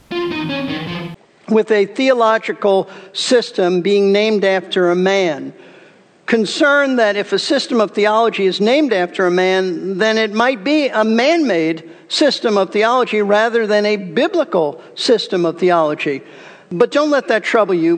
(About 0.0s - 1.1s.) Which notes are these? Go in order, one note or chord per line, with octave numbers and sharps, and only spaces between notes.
F4
D#4
C#4
D#3
F3